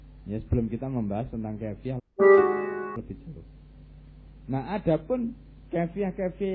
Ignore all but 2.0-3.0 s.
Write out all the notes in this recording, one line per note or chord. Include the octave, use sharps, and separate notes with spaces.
G3 G#3 G4
F#4